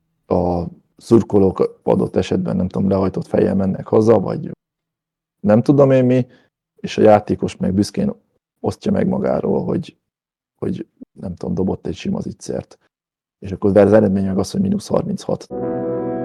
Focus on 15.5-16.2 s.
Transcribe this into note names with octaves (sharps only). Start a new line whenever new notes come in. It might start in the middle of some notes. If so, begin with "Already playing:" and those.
Already playing: C2 B2 F#3 B3
E4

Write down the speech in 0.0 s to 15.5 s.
a szurkolók adott esetben, nem tudom, lehajtott fejjel mennek haza, vagy nem tudom én mi, és a játékos meg büszkén osztja meg magáról, hogy, hogy nem tudom, dobott egy sima zicsert. És akkor az eredmény meg az, hogy mínusz 36.